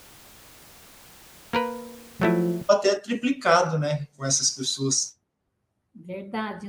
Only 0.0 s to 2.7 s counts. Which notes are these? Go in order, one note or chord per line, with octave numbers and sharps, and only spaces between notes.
A#3 A#4 B4
F3 F#3 A3 E4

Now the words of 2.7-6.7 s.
até triplicado, né? Com essas pessoas. Verdade,